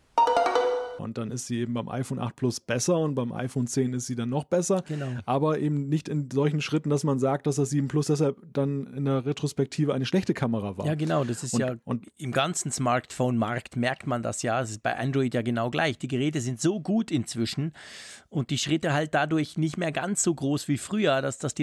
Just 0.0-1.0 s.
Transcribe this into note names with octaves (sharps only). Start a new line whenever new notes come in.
A#5
B4
F5
F#4
B4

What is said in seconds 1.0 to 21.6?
Und dann ist sie eben beim iPhone 8 Plus besser und beim iPhone 10 ist sie dann noch besser. Genau. Aber eben nicht in solchen Schritten, dass man sagt, dass das 7 Plus deshalb dann in der Retrospektive eine schlechte Kamera war. Ja, genau. Das ist und, ja und im ganzen Smartphone-Markt merkt man das ja. Das ist bei Android ja genau gleich. Die Geräte sind so gut inzwischen und die Schritte halt dadurch nicht mehr ganz so groß wie früher, dass, dass die